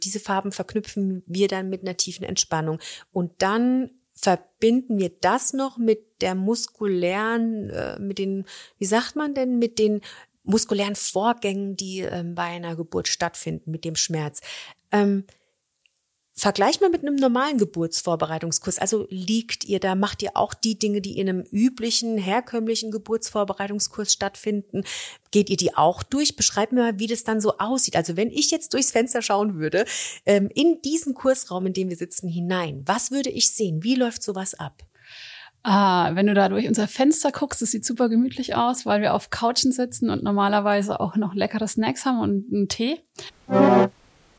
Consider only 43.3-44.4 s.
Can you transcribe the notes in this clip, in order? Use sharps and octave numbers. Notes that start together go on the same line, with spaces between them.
B2 G3 C4
C#4
B3
A#3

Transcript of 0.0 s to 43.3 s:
Diese Farben verknüpfen wir dann mit einer tiefen Entspannung. Und dann verbinden wir das noch mit der muskulären, äh, mit den, wie sagt man denn, mit den muskulären Vorgängen, die ähm, bei einer Geburt stattfinden, mit dem Schmerz. Vergleich mal mit einem normalen Geburtsvorbereitungskurs. Also liegt ihr da, macht ihr auch die Dinge, die in einem üblichen, herkömmlichen Geburtsvorbereitungskurs stattfinden? Geht ihr die auch durch? Beschreibt mir mal, wie das dann so aussieht. Also wenn ich jetzt durchs Fenster schauen würde, ähm, in diesen Kursraum, in dem wir sitzen, hinein, was würde ich sehen? Wie läuft sowas ab? Ah, wenn du da durch unser Fenster guckst, das sieht super gemütlich aus, weil wir auf Couchen sitzen und normalerweise auch noch leckere Snacks haben und einen Tee,